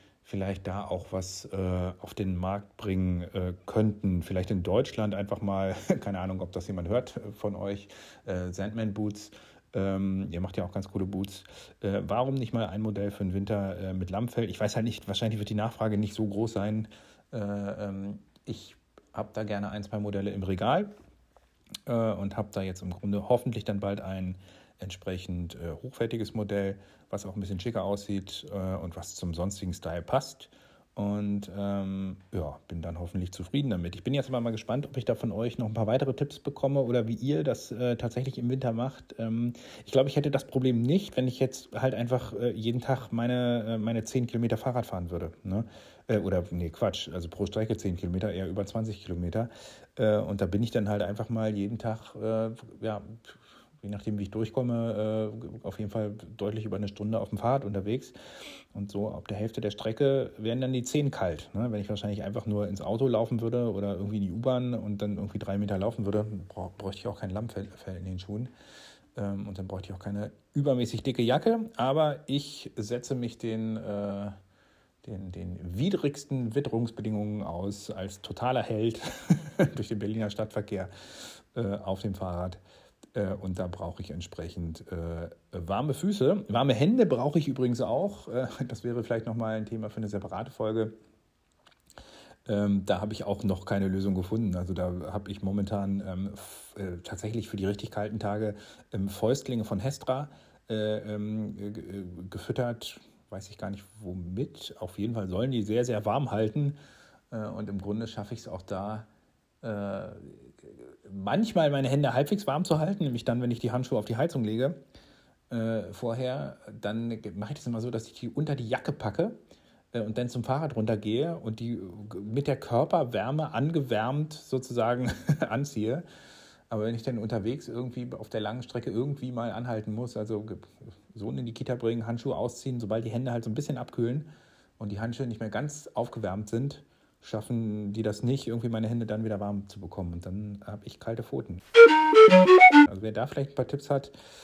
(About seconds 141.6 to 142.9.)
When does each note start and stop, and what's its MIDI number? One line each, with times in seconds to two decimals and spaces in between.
141.75 141.84 70
141.87 142.12 63
142.14 142.28 69
142.29 142.43 54
142.46 142.59 66
142.59 142.67 78
142.71 142.80 62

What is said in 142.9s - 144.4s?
Also wer da vielleicht ein paar Tipps hat,